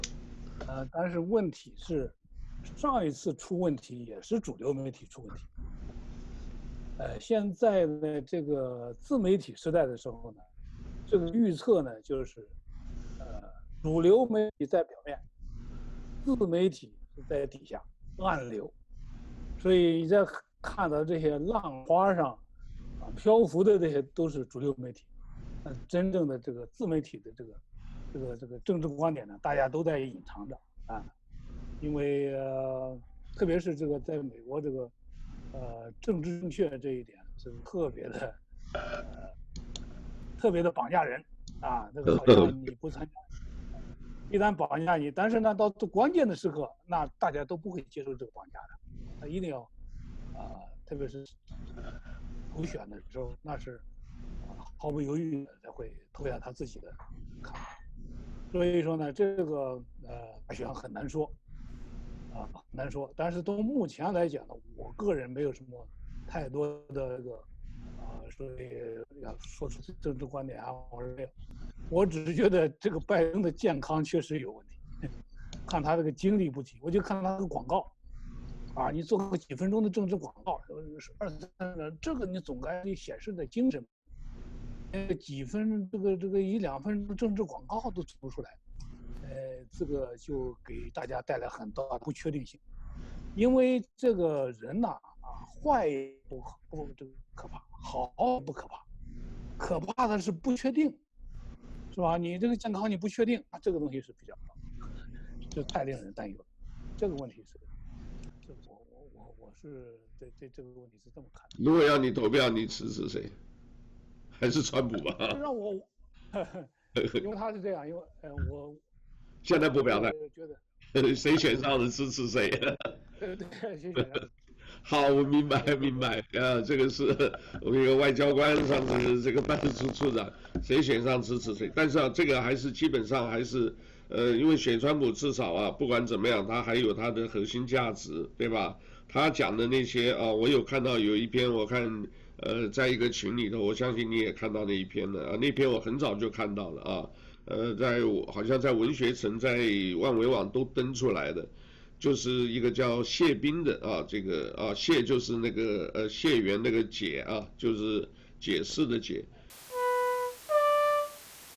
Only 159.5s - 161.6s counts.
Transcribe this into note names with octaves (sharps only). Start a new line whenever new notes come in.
B4
D5